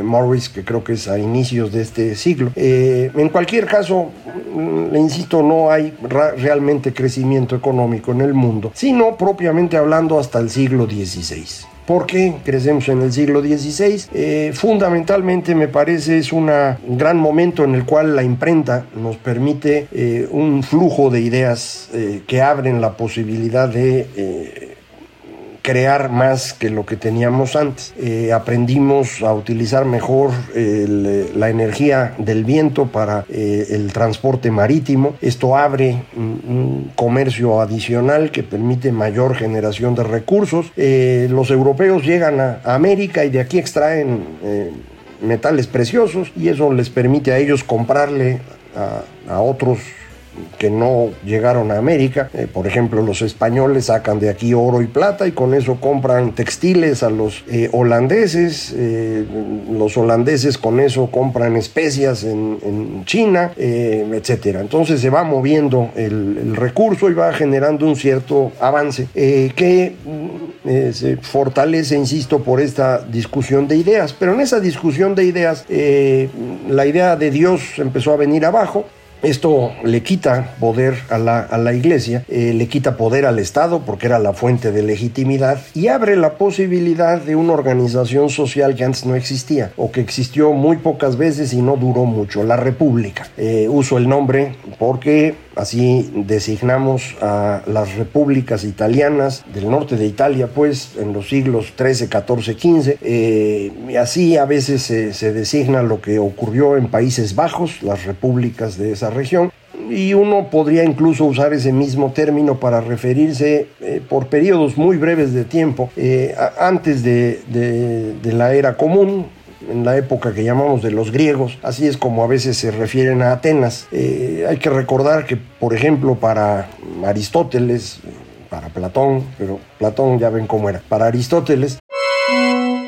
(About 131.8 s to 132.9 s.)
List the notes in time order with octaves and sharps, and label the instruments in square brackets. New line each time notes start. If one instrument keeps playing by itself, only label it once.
[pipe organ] B4 C6 E6 [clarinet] C#5
[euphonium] B3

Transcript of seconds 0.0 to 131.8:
Morris, que creo que es a inicios de este siglo. Eh, en cualquier caso, le insisto, no hay realmente crecimiento económico en el mundo, sino propiamente hablando hasta el siglo XVI. ¿Por qué crecemos en el siglo XVI? Eh, fundamentalmente me parece es un gran momento en el cual la imprenta nos permite eh, un flujo de ideas eh, que abren la posibilidad de crear más que lo que teníamos antes. Eh, aprendimos a utilizar mejor la energía del viento para eh, el transporte marítimo. Esto abre un, comercio adicional que permite mayor generación de recursos. Eh, los europeos llegan a, América y de aquí extraen metales preciosos y eso les permite a ellos comprarle a, a otros que no llegaron a América. Eh, por ejemplo, los españoles sacan de aquí oro y plata y con eso compran textiles a los eh, holandeses. Eh, los holandeses con eso compran especias en, China, etcétera. Entonces se va moviendo el, recurso y va generando un cierto avance que mm, se fortalece, insisto, por esta discusión de ideas. Pero en esa discusión de ideas, la idea de Dios empezó a venir abajo esto le quita poder a la, iglesia, eh, le quita poder al Estado porque era la fuente de legitimidad y abre la posibilidad de una organización social que antes no existía o que existió muy pocas veces y no duró mucho, la República. Eh, uso el nombre porque así designamos a las repúblicas italianas del norte de Italia, pues en los siglos 13, 14, 15. y así a veces se, designa lo que ocurrió en Países Bajos, las repúblicas de esa región, y uno podría incluso usar ese mismo término para referirse eh, por periodos muy breves de tiempo, eh, antes de, la era común, en la época que llamamos de los griegos, así es como a veces se refieren a Atenas. Eh, hay que recordar que, por ejemplo, para Aristóteles, para Platón, pero Platón ya ven cómo era. Para Aristóteles,